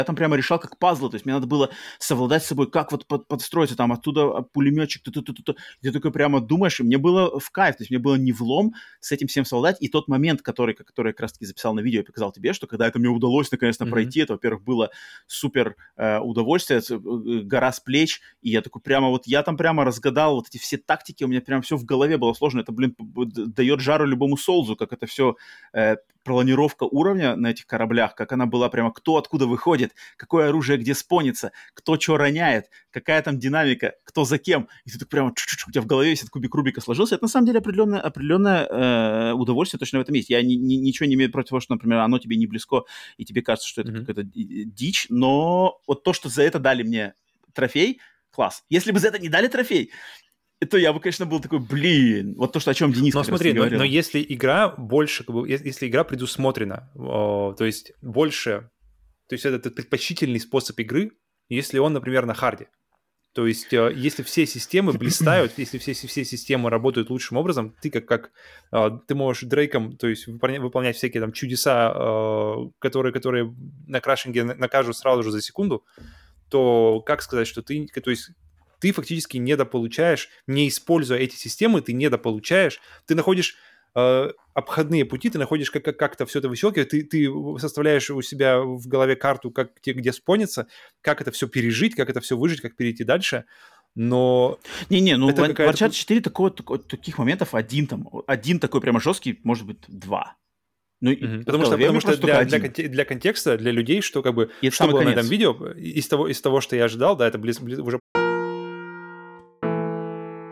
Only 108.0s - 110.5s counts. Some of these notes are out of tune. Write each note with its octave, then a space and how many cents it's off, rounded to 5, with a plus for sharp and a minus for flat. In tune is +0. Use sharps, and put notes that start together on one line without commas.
F3 +0 A#4 +15
E3 +5 A3 -15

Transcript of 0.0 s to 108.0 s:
там прямо решал как пазлы. То есть мне надо было совладать с собой, как вот под, подстроиться там оттуда пулеметчик, ты, ты, ты, ты, ты такой прямо думаешь, и мне было в кайф. То есть мне было не влом с этим всем совладать. И тот момент, который который я как раз таки записал на видео и показал тебе, что когда это мне удалось наконец-то mm-hmm. пройти, это во-первых было супер э, удовольствие, э, гора с плеч, и я такой прямо вот я там прямо разгадал вот эти все тактики, у меня прям все в голове было сложно. Это блин дает жару любому солзу, как это все э, планировка уровня на этих кораблях, как она была прямо, кто откуда выходит, какое оружие где спонится, кто что роняет, какая там динамика, кто за кем. И ты так прямо у тебя в голове весь этот кубик Рубика сложился. Это на самом деле определенное, определенное э, удовольствие точно в этом есть. Я ни, ни, ничего не имею против того, что, например, оно тебе не близко, и тебе кажется, что это mm-hmm. какая-то дичь, но вот то, что за это дали мне трофей, класс. Если бы за это не дали трофей, то я бы, конечно, был такой, блин, вот то, что о чем Денис Но смотри, но, но если игра больше, как бы, если игра предусмотрена, о, то есть больше, то есть это предпочтительный способ игры, если он, например, на харде. То есть, э, если все системы блистают, если все, все системы работают лучшим образом, ты как, как э, ты можешь Дрейком, то есть выполнять, выполнять всякие там чудеса, э, которые, которые на крашинге накажут сразу же за секунду, то как сказать, что ты, то есть ты фактически недополучаешь, не используя эти системы, ты недополучаешь, ты находишь э, обходные пути, ты находишь как- как- как-то все это выщелкивать, ты, ты составляешь у себя в голове карту, как, где, где спониться, как это все пережить, как это все выжить, как перейти дальше, но... Не-не, ну в Uncharted 4 такого, такого, таких моментов один там, один такой прямо жесткий, может быть, два. Ну, угу. Потому что, потому что для, для, для контекста, для людей, что как бы, и что было конец. на этом видео, из того, из того, что я ожидал, да, это близ, близ, уже